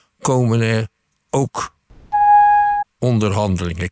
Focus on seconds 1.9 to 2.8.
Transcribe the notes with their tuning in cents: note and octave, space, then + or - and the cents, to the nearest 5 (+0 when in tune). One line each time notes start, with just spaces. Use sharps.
G#5 -10